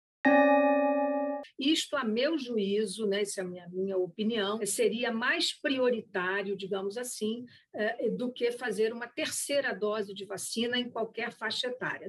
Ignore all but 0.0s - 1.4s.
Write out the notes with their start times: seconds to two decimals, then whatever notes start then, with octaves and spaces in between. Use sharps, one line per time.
0.25 C4 C#4 D5 G#5 A#6